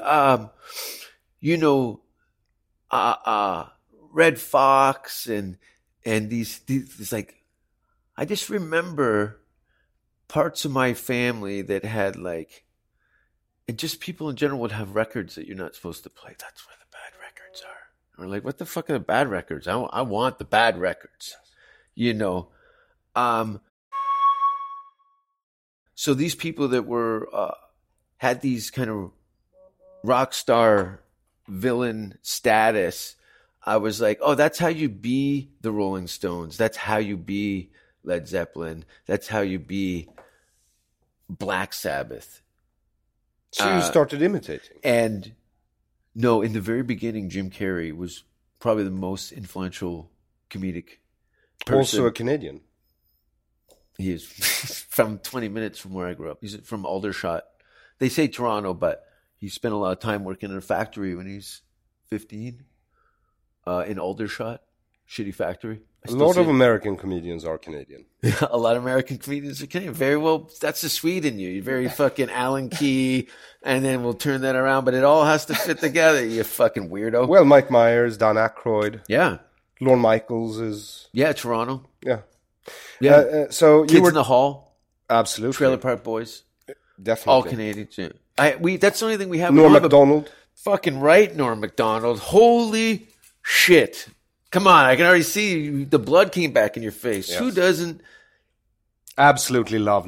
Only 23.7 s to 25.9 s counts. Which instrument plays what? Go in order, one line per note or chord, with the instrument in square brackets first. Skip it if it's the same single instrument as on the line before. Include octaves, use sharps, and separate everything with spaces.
[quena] C#6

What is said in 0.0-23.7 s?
Um, you know, uh, uh, Redd Foxx and and these these it's like, I just remember parts of my family that had like, and just people in general would have records that you're not supposed to play. That's where the bad records are. And we're like, what the fuck are the bad records? I, I want the bad records, you know. Um,